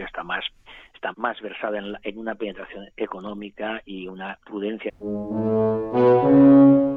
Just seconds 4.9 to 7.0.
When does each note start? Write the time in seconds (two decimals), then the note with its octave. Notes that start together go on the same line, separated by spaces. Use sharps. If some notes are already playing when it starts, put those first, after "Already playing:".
5.01 G#2 G#3
5.31 A2 A3
5.92 B2 B3
6.22 C#3 C#4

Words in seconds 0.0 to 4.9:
está más está más versada en, una penetración económica y una prudencia